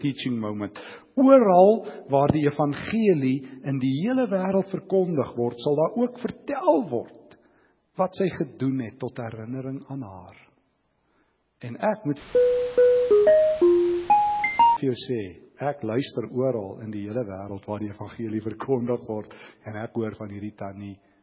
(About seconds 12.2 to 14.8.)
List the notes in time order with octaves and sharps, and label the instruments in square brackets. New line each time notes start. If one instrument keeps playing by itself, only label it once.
[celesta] B4
B4
G#4
D#5
F4
G#5
C7
A#5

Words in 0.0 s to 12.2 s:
teaching moment. Oral waar die evangelie in die hele wêreld verkondig word, sal daar ook vertel word wat sy gedoen het tot herinnering aan haar. En ek moet